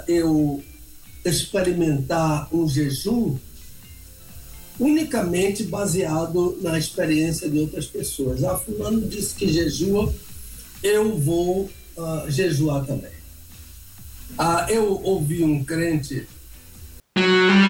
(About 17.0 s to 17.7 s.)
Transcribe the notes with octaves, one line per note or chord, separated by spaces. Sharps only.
F#3
G3